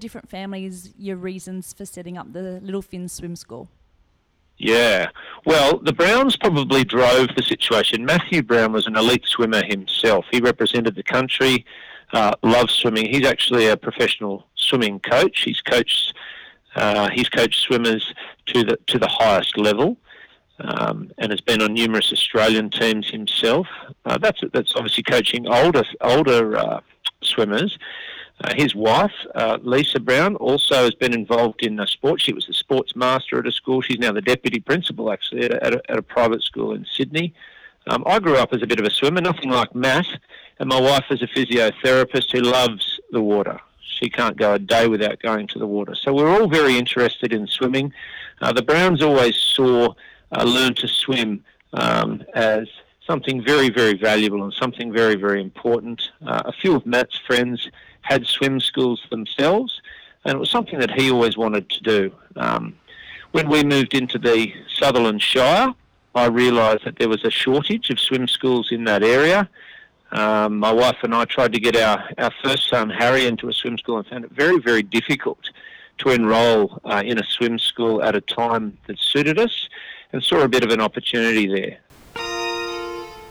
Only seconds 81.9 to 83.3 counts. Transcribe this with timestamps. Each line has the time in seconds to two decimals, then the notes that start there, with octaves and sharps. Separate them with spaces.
82.16 F4 A#4 A#5 D#6
82.70 A4